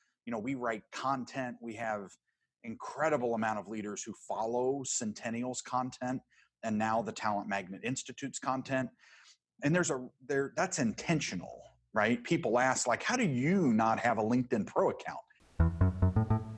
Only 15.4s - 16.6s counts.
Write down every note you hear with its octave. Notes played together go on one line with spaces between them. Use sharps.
E2
F#2
F#2
A2
A2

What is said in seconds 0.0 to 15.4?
You know, we write content. We have incredible amount of leaders who follow Centennial's content and now the Talent Magnet Institute's content. And there's a there that's intentional, right? People ask like, how do you not have a LinkedIn Pro account?